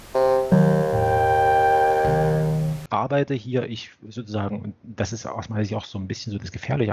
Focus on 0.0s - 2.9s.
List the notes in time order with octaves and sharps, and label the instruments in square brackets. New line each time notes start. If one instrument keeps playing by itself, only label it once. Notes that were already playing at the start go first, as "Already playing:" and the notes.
[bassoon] C3
[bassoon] D#2 [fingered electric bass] D#3 F#3
[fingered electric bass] E1 A2 [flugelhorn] G5
[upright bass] B1 D#3